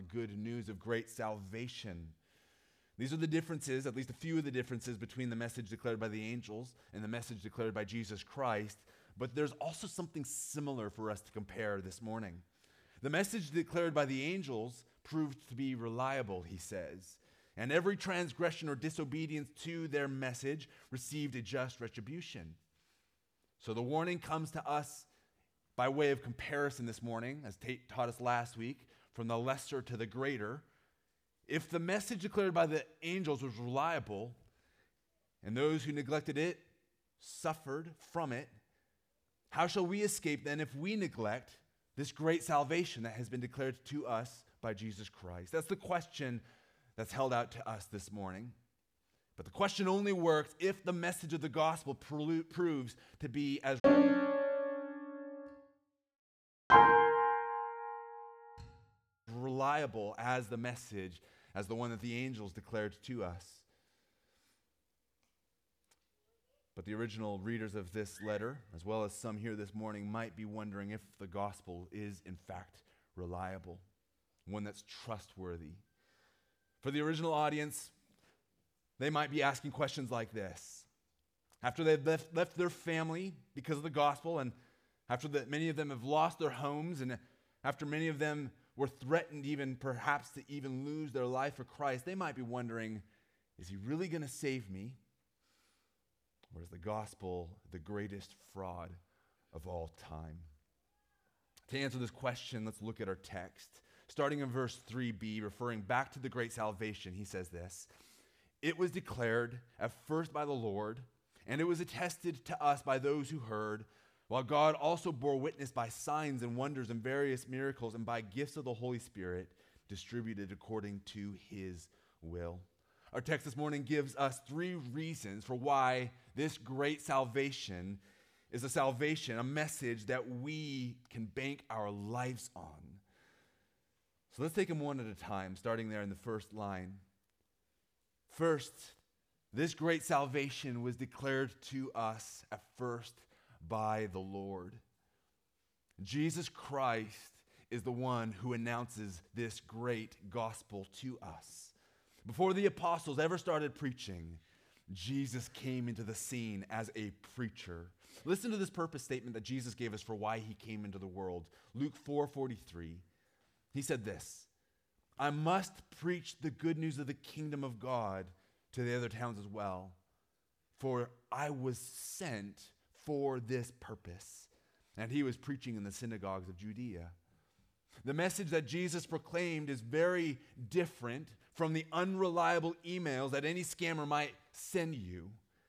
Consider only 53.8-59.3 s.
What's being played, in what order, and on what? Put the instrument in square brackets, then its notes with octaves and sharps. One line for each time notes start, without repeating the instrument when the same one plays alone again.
[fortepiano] C#4 D4
[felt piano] A#4 G#5 C6 G6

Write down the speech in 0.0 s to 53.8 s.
good news of great salvation. These are the differences, at least a few of the differences between the message declared by the angels and the message declared by Jesus Christ. But there's also something similar for us to compare this morning. The message declared by the angels proved to be reliable, he says and every transgression or disobedience to their message received a just retribution. So the warning comes to us by way of comparison this morning, as Tate taught us last week, from the lesser to the greater. If the message declared by the angels was reliable, and those who neglected it suffered from it, how shall we escape then if we neglect this great salvation that has been declared to us by Jesus Christ? That's the question that's held out to us this morning. But the question only works if the message of the gospel proves to be as